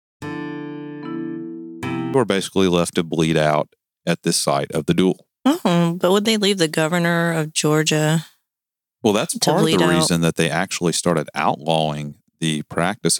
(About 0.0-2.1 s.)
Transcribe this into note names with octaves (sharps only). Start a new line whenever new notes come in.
D3 F3 B3 E4
F3 B3 E4
C3 F3 B3 E4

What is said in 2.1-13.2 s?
were basically left to bleed out at this site of the duel. Oh, but would they leave the governor of Georgia? Well, that's part of the bleed out. reason that they actually started outlawing the practice